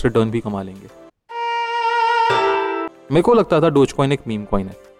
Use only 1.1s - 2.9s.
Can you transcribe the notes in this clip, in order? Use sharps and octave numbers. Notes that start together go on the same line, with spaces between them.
A#4
E4 G4 A4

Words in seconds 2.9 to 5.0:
मेरे को लगता था डोज कॉइन एक मीम कॉइन है।